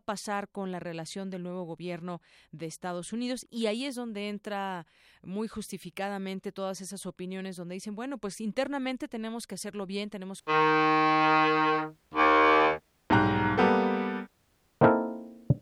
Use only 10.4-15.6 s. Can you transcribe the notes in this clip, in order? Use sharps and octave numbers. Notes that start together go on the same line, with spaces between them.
D#3
D#2
B1 G#2 G3 G5 A#5 F#6
G3 A#3 B3 G4 A4
A#3 C4 D#4 E4 A4 A#4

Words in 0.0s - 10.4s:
a pasar con la relación del nuevo gobierno de Estados Unidos y ahí es donde entra muy justificadamente todas esas opiniones donde dicen, bueno, pues internamente tenemos que hacerlo bien, tenemos